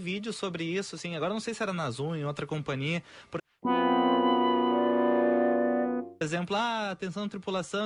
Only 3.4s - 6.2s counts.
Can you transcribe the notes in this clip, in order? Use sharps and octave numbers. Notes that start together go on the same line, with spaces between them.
F#2 B3 C4 F4 B5
D5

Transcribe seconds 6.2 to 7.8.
exemplo, ah, atenção tripulação,